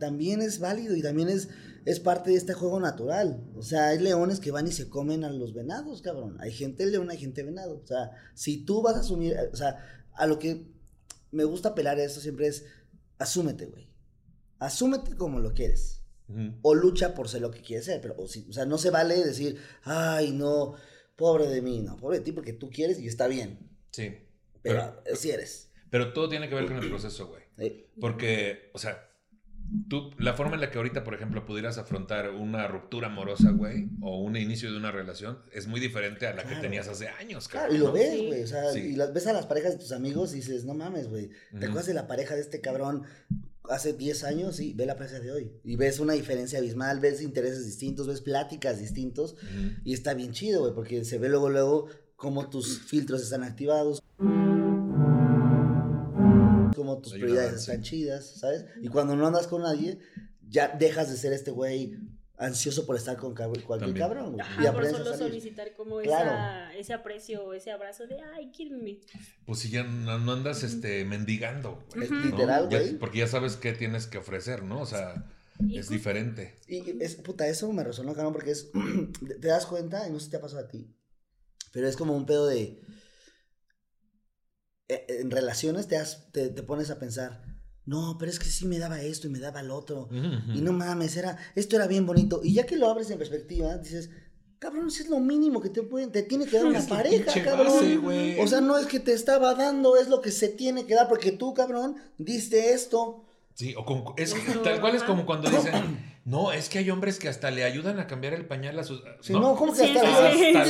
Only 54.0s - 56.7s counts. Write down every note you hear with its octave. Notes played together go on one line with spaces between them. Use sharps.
E3 G3
D#2 B2 D3
B1 G2 A#2 G3 G#3 A#3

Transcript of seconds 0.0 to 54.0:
También es válido y también es, es parte de este juego natural. O sea, hay leones que van y se comen a los venados, cabrón. Hay gente león, hay gente venado. O sea, si tú vas a asumir, o sea, a lo que me gusta apelar a esto siempre es, asúmete, güey. Asúmete como lo quieres. O lucha por ser lo que quieres ser. Pero, o, si- o sea, no se vale decir, ay, no, pobre de mí. No, pobre de ti porque tú quieres y está bien. Sí. Pero, si eres. Pero todo tiene que ver con el proceso, güey. Porque, o sea, tú, la forma en la que ahorita, por ejemplo, pudieras afrontar una ruptura amorosa, güey, o un inicio de una relación, es muy diferente a la que Claro. tenías hace años, Claro, cabrón. y lo ¿no? ves, güey. O sea, Sí. y las, ves a las parejas de tus amigos y dices, no mames, güey. ¿Te Ujú. acuerdas de la pareja de este cabrón hace 10 años? Sí, ve la pareja de hoy. Y ves una diferencia abismal, ves intereses distintos, ves pláticas distintos. Y está bien chido, güey, porque se ve luego, luego cómo tus filtros están activados,